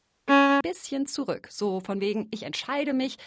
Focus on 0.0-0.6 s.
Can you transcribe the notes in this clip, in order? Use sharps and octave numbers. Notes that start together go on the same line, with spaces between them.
C#4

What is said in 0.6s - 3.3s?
bisschen zurück. So von wegen, ich entscheide mich,